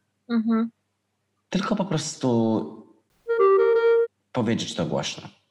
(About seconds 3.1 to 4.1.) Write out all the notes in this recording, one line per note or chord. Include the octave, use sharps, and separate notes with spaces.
A#4
G4
A#4
A#4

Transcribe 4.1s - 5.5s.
powiedzieć to głośno.